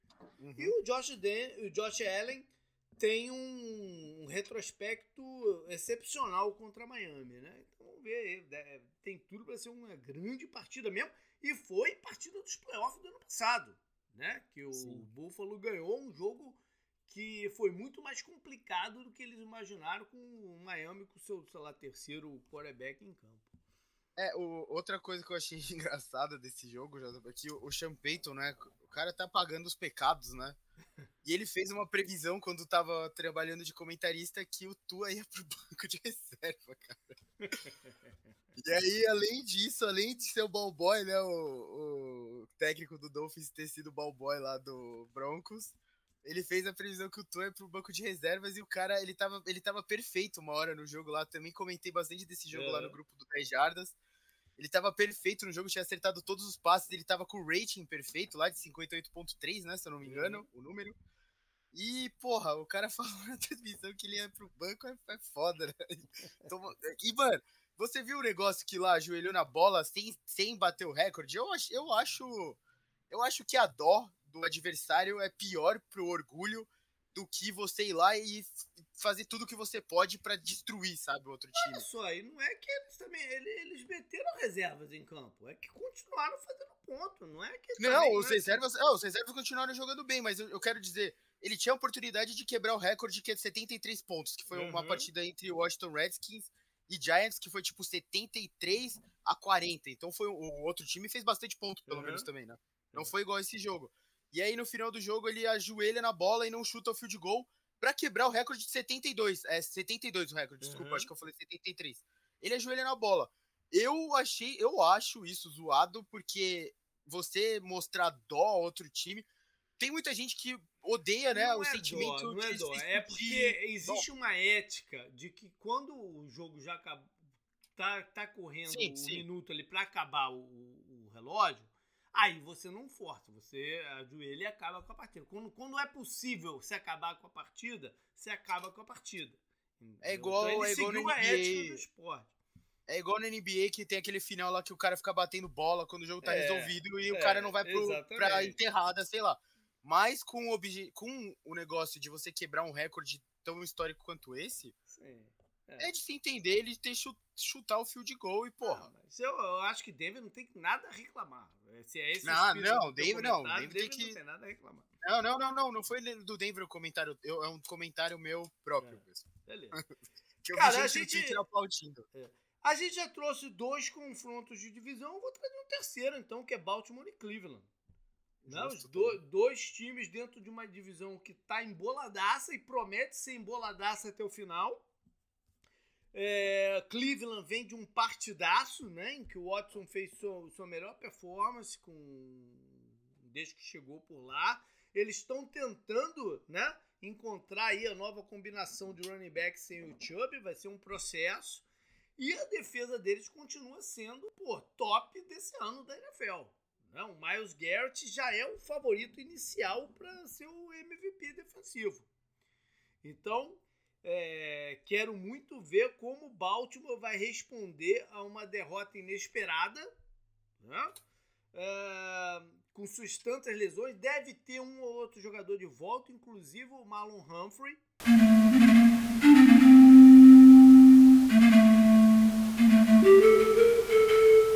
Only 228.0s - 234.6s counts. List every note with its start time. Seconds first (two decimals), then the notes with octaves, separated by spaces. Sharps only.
228.06 A#3
228.18 A3
228.52 C4
228.60 A#3
228.67 A3
228.74 A#3
229.22 D4
229.35 C4
229.47 A#3
229.60 C4
231.30 A3
231.41 A#3
231.51 A3
232.58 A#3
232.69 A3
232.86 A3
233.04 G4
233.22 A4
233.39 A4
233.56 A#4
233.91 A4
234.08 A4